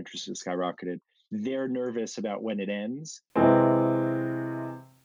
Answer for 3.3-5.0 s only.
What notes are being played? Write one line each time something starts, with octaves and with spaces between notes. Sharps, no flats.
C3 E3 G#3 C4